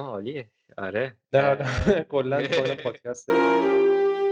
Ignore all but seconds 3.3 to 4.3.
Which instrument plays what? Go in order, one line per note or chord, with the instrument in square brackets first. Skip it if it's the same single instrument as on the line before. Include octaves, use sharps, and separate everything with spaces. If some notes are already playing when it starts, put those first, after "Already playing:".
Already playing: [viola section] F3 C#4 E4 A#4
G4